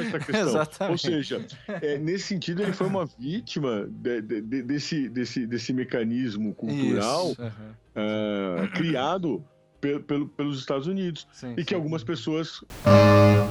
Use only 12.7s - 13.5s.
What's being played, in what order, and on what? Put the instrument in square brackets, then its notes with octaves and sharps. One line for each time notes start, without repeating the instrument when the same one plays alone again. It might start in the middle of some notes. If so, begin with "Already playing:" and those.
[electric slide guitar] G#2 G#3 [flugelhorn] D5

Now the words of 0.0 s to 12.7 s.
essa questão. Exatamente. Ou seja, é, nesse sentido, ele foi uma vítima de, de, de, desse, desse, desse mecanismo cultural Isso, uh criado pe pelo, pelos Estados Unidos. Sim, e sim, que algumas sim. pessoas